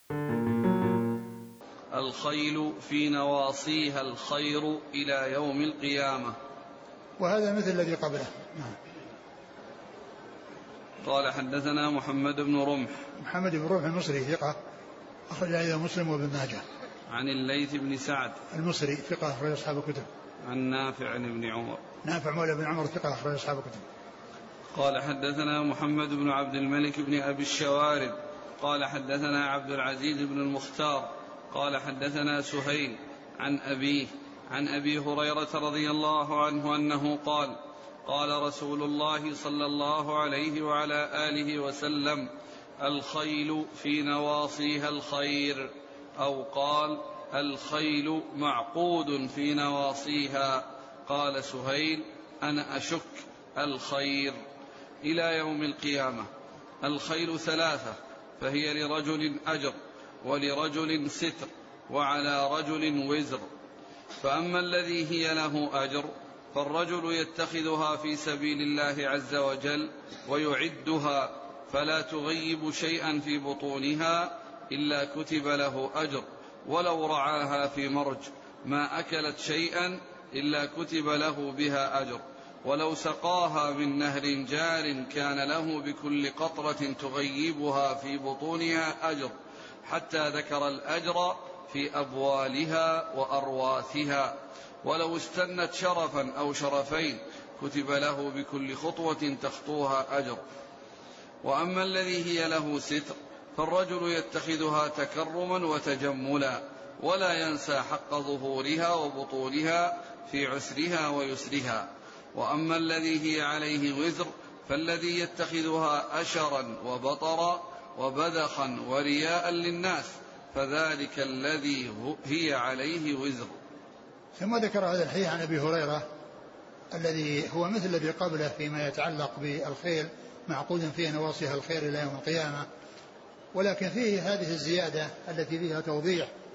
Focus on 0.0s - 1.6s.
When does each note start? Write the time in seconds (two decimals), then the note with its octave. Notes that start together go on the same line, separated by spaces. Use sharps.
0.10 D3
0.29 A#2
0.46 A#2
0.64 F#3
0.82 A#2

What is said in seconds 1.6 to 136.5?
الخيل في نواصيها الخير إلى يوم القيامة. وهذا مثل الذي قبله. نعم. قال حدثنا محمد بن رمح. محمد بن رمح المصري ثقة أخرج أيضا مسلم وابن ماجه. عن الليث بن سعد. المصري ثقة أخرج أصحاب الكتب. عن نافع بن عمر. نافع مولى بن عمر ثقة أخرج أصحاب الكتب. قال حدثنا محمد بن عبد الملك بن أبي الشوارب. قال حدثنا عبد العزيز بن المختار. قال حدثنا سهيل عن أبيه عن أبي هريرة رضي الله عنه أنه قال قال رسول الله صلى الله عليه وعلى آله وسلم الخيل في نواصيها الخير. أو قال الخيل معقود في نواصيها. قال سهيل أنا أشك الخير إلى يوم القيامة. الخيل ثلاثة فهي لرجل أجر ولرجل ستر وعلى رجل وزر. فأما الذي هي له أجر فالرجل يتخذها في سبيل الله عز وجل ويعدها فلا تغيب شيئا في بطونها إلا كتب له أجر. ولو رعاها في مرج. ما أكلت شيئا إلا كتب له بها أجر. ولو سقاها من نهر جار كان له بكل قطرة تغيبها في بطونها أجر. حتى ذكر الأجر في أبوالها وأرواثها. ولو استنت شرفا أو شرفين كتب له بكل خطوة تخطوها أجر. وأما الذي هي له ستر فالرجل يتخذها تكرما وتجملا ولا ينسى حق ظهورها وبطونها في عسرها ويسرها. وأما الذي هي عليه وزر فالذي يتخذها أشرا وبطرا وبذخا ورياء للناس فذلك الذي هي عليه وزر. ثم ذكر هذا الحديث عن أبي هريرة الذي هو مثل الذي قبله فيما يتعلق بالخيل معقود فيه نواصيها الخير إلى يوم القيامة. ولكن فيه هذه الزيادة التي فيها توضيح